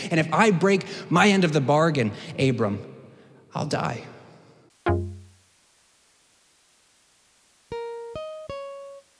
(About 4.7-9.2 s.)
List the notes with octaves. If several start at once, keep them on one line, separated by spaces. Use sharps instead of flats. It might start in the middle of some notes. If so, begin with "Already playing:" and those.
F#2 G#3 F4
A#4
D#5
C#5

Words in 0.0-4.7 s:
And if I break my end of the bargain, Abram, I'll die.